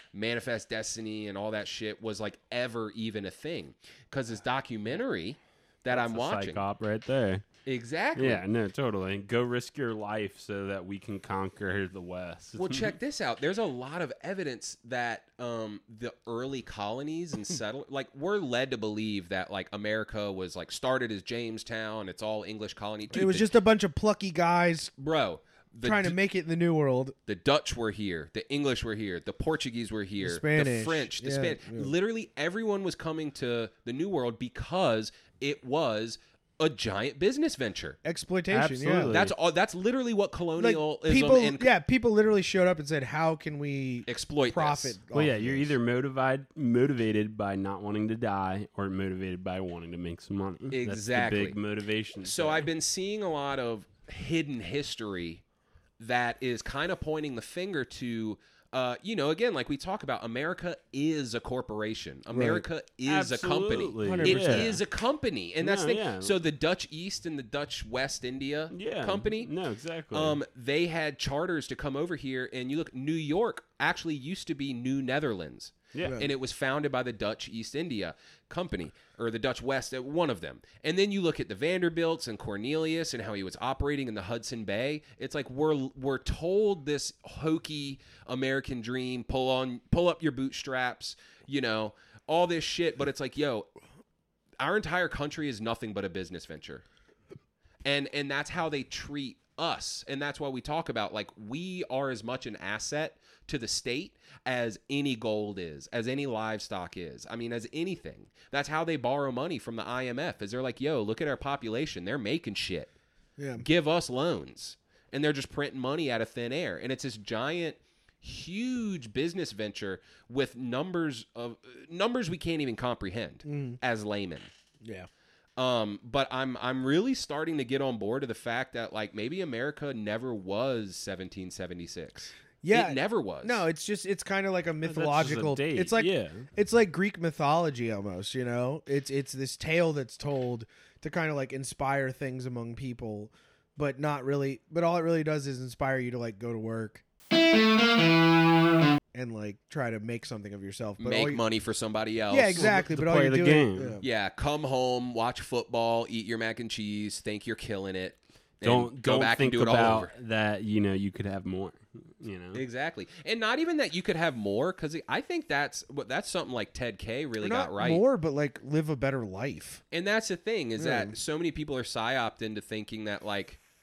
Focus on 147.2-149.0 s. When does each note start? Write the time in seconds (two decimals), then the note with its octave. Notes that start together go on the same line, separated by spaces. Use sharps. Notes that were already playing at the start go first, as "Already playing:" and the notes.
147.33 E4
147.53 A3
147.78 A#3
147.98 E3
148.81 D3